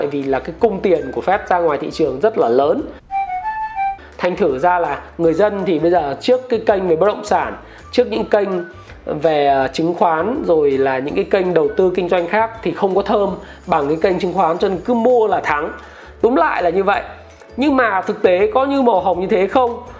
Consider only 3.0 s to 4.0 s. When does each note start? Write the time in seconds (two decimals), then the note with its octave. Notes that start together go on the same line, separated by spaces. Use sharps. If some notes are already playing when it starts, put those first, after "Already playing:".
3.11 G5
3.26 F#5
3.42 A5
3.59 A5
3.75 G5